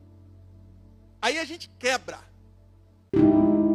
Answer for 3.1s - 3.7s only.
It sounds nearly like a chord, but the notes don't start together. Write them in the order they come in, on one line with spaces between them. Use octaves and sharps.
G4 E4 D#4 G#3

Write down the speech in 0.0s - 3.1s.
Aí a gente quebra.